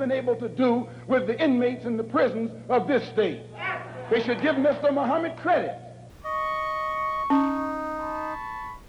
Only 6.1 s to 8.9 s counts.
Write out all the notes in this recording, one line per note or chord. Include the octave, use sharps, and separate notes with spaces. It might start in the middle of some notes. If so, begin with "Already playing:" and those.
D#5 C#6
C#4 D#4
A5 B5 C#6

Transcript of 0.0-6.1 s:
been able to do with the inmates in the prisons of this state. They should give Mr. Muhammad credit.